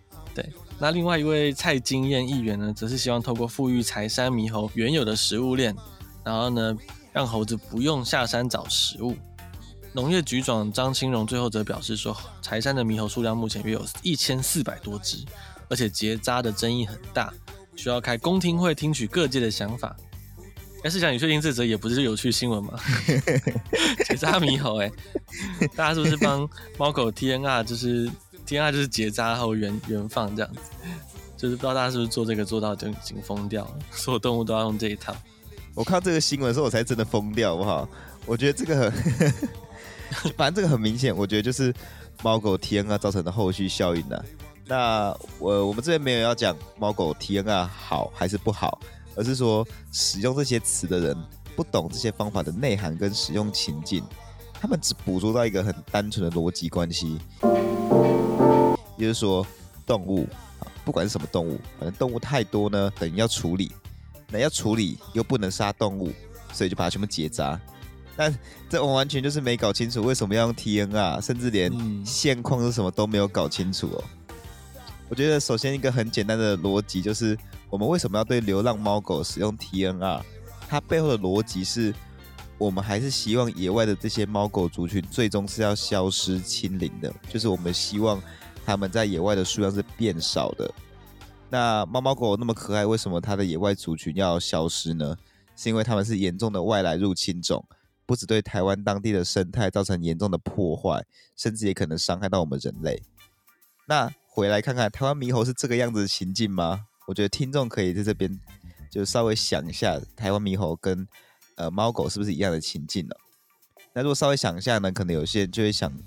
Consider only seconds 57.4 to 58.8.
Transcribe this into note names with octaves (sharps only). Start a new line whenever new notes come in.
A2 G3 F4
C2 C3 F3 A3
F2 C3 F3 D4 A4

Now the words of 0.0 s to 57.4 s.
对。那另外一位蔡金燕议员呢，则是希望透过富裕柴山猕猴原有的食物链，然后呢，让猴子不用下山找食物。农业局长张清荣最后则表示说，柴山的猕猴数量目前约有一千四百多只，而且结扎的争议很大，需要开公听会听取各界的想法。哎，试想你确定这则也不是有趣新闻吗？结扎猕猴，哎，大家是不是帮猫狗 TNR 就是？TNR，就是结扎后原原放这样子，就是不知道大家是不是做这个做到就已经疯掉了，所有动物都要用这一套。我看到这个新闻的时候，我才真的疯掉，好不好？我觉得这个很， 反正这个很明显，我觉得就是 猫狗 TNR 造成的后续效应呢。那我我们这边没有要讲猫狗 TNR 好还是不好，而是说使用这些词的人不懂这些方法的内涵跟使用情境，他们只捕捉到一个很单纯的逻辑关系，